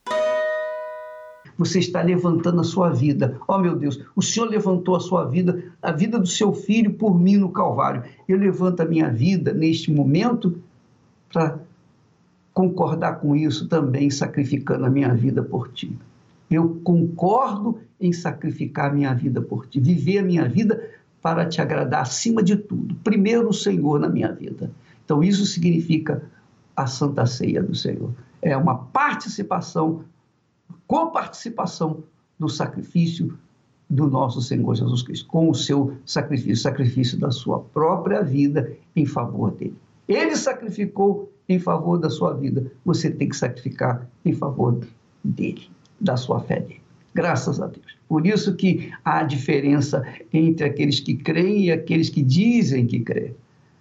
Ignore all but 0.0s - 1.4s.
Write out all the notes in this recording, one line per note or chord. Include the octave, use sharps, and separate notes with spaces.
B4 D#5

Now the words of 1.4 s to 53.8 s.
Você está levantando a sua vida. Oh, meu Deus, o Senhor levantou a sua vida, a vida do seu filho por mim no Calvário. Eu levanto a minha vida neste momento para concordar com isso também, sacrificando a minha vida por ti. Eu concordo em sacrificar a minha vida por ti, viver a minha vida para te agradar acima de tudo. Primeiro o Senhor na minha vida. Então isso significa a Santa Ceia do Senhor. É uma participação, coparticipação do sacrifício do nosso Senhor Jesus Cristo, com o seu sacrifício, sacrifício da sua própria vida em favor dele. Ele sacrificou em favor da sua vida, você tem que sacrificar em favor dele, da sua fé dele. Graças a Deus. Por isso que há diferença entre aqueles que creem e aqueles que dizem que creem.